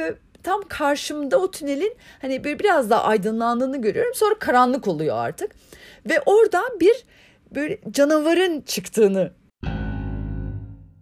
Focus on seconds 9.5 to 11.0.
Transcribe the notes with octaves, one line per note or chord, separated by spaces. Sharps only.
G#1 F#2